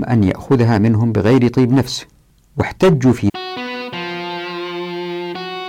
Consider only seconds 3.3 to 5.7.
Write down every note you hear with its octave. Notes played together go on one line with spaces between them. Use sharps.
F#4
B3
F3
F#4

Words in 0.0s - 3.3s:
أن يأخذها منهم بغير طيب نفس. واحتجوا في